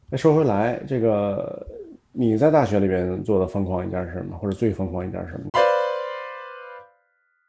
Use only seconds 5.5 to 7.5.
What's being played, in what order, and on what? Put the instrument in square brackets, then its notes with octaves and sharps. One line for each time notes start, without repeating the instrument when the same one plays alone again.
[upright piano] B4 C5 D5 F5 B5 C6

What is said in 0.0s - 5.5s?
那说回来，这个你在大学里边做的疯狂一件是什么？或者最疯狂一件什么？